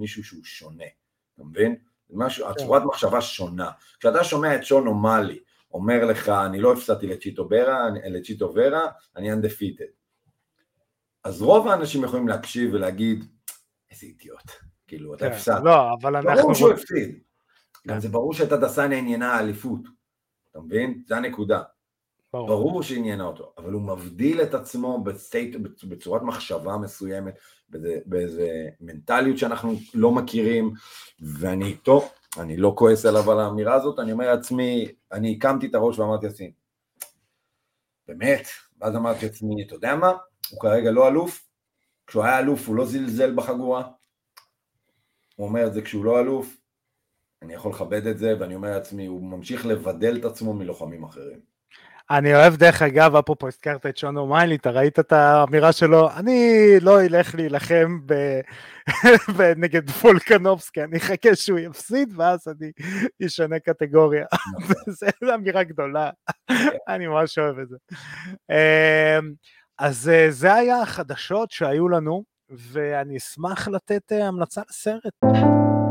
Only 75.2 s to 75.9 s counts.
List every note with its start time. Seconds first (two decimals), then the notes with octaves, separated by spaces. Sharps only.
75.23 A2 C4
75.43 D4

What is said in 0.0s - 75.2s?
מישהו שהוא שונה, אתה מבין? משהו, כן. הצורת מחשבה שונה. כשאתה שומע את שון אומאלי אומר לך, אני לא הפסדתי לצ'יטו ורה, לצ'יטו ורה, אני undefeated. אז רוב האנשים יכולים להקשיב ולהגיד, איזה אידיוט, כאילו, אתה כן, הפסדת. לא, אבל אנחנו... ברור שהוא הפסיד. גם זה ברור שאת אדסניה עניינה האליפות. אתה מבין? זה הנקודה. ברור. ברור שעניינה אותו, אבל הוא מבדיל את עצמו ב state, בצורת מחשבה מסוימת, באיזה, באיזה מנטליות שאנחנו לא מכירים, ואני איתו, אני לא כועס עליו על האמירה הזאת, אני אומר לעצמי, אני הרמתי את הראש ואמרתי לעצמי, באמת, ואז אמרתי לעצמי, אתה יודע מה, הוא כרגע לא אלוף, כשהוא היה אלוף הוא לא זלזל בחגורה, הוא אומר את זה כשהוא לא אלוף, אני יכול לכבד את זה, ואני אומר לעצמי, הוא ממשיך לבדל את עצמו מלוחמים אחרים. אני אוהב, דרך אגב, אפרופו הזכרת את שונו מיילי, אתה ראית את האמירה שלו, אני לא אלך להילחם ב... נגד וולקנובסקי, אני אחכה שהוא יפסיד, ואז אני אשנה קטגוריה. נכון. זו אמירה גדולה, אני ממש אוהב את זה. אמ, אז אה, זה היה החדשות שהיו לנו, ואני אשמח לתת אה, המלצה לסרט,